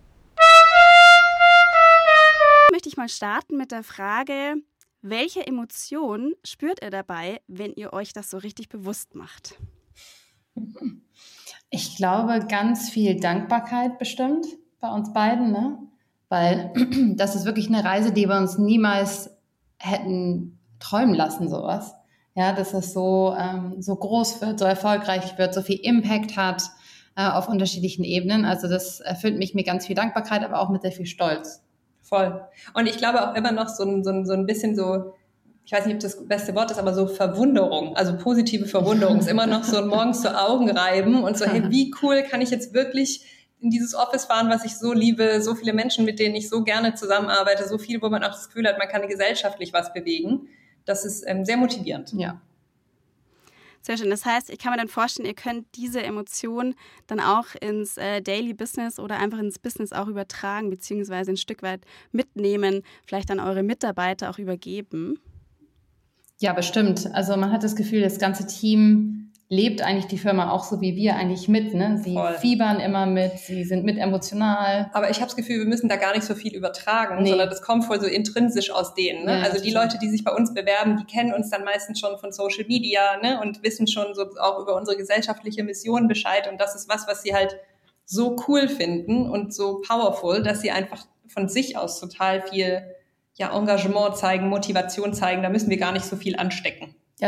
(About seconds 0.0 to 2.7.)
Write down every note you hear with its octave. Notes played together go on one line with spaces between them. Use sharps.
E5
F5
F5
E5
D#5
D5